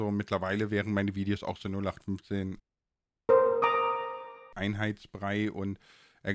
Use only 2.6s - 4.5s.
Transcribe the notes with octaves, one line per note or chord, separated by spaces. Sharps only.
A#4 C5
A#5 D6 D#6